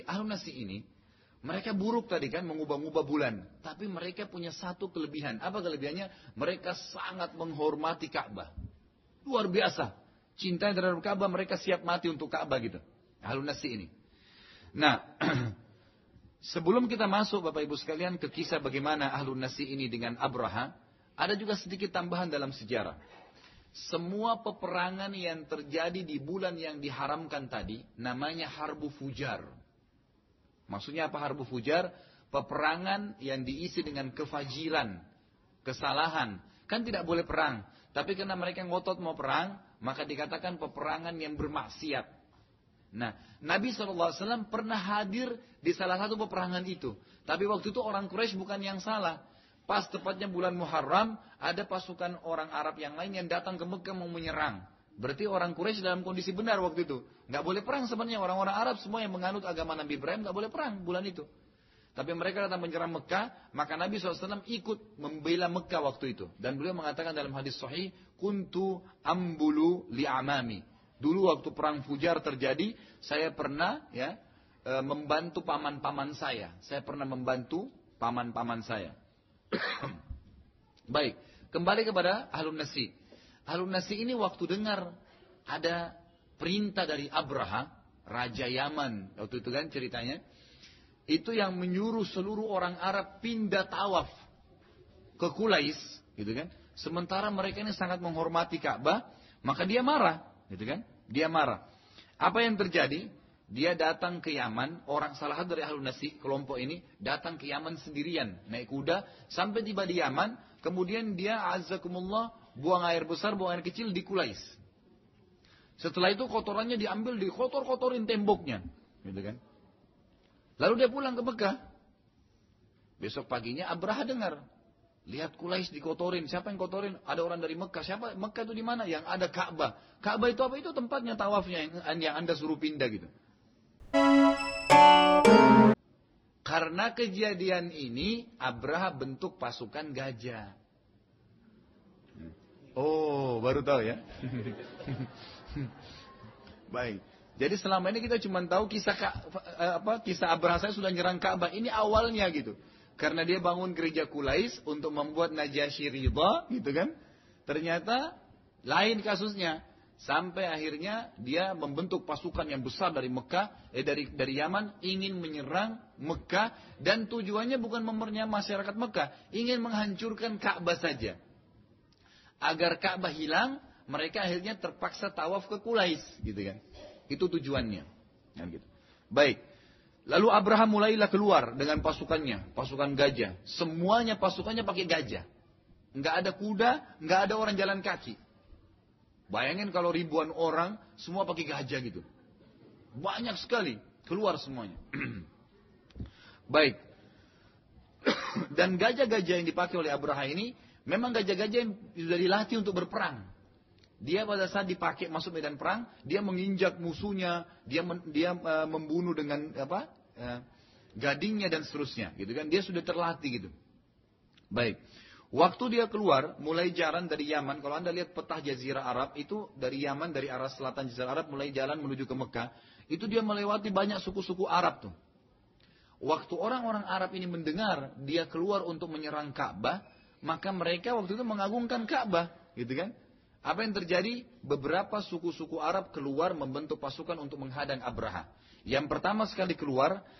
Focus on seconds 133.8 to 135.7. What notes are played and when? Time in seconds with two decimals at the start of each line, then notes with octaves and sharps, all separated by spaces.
133.93 C#4 E5 B5
134.36 E7
134.70 F#3 D4
135.25 C3 G#3 A3 A#4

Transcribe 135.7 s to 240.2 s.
Karena kejadian ini, Abraha bentuk pasukan gajah. Oh, baru tahu ya. Baik. Jadi selama ini kita cuma tahu kisah eh, apa kisah Abraha saya sudah nyerang Ka'bah. Ini awalnya gitu. Karena dia bangun gereja Kulais untuk membuat Najasyi ridha, gitu kan? Ternyata lain kasusnya. Sampai akhirnya dia membentuk pasukan yang besar dari Mekah, eh dari dari Yaman ingin menyerang Mekah dan tujuannya bukan mempernya masyarakat Mekah, ingin menghancurkan Ka'bah saja. Agar Ka'bah hilang, mereka akhirnya terpaksa tawaf ke Kulais, gitu kan. Itu tujuannya. Kan gitu. Baik. Lalu Abraham mulailah keluar dengan pasukannya, pasukan gajah. Semuanya pasukannya pakai gajah. Enggak ada kuda, enggak ada orang jalan kaki. Bayangin kalau ribuan orang semua pakai gajah gitu. Banyak sekali keluar semuanya. Baik. Dan gajah-gajah yang dipakai oleh Abraha ini memang gajah-gajah yang sudah dilatih untuk berperang. Dia pada saat dipakai masuk medan perang, dia menginjak musuhnya, dia men, dia uh, membunuh dengan apa? Uh, gadingnya dan seterusnya, gitu kan? Dia sudah terlatih gitu. Baik. Waktu dia keluar, mulai jalan dari Yaman, kalau anda lihat petah Jazirah Arab, itu dari Yaman, dari arah selatan Jazirah Arab, mulai jalan menuju ke Mekah, itu dia melewati banyak suku-suku Arab tuh. Waktu orang-orang Arab ini mendengar dia keluar untuk menyerang Ka'bah, maka mereka waktu itu mengagungkan Ka'bah, gitu kan? Apa yang terjadi? Beberapa suku-suku Arab keluar membentuk pasukan untuk menghadang Abraha. Yang pertama sekali keluar,